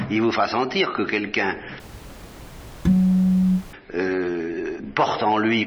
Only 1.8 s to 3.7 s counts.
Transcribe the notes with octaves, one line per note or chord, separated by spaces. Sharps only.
F#3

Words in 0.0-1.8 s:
il vous fera sentir que quelqu'un